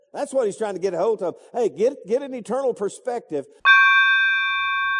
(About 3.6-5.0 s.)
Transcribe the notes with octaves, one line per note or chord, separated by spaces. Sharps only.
C#6 G6 D7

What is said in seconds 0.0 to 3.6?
That's what he's trying to get a hold of. Hey, get, get an eternal perspective.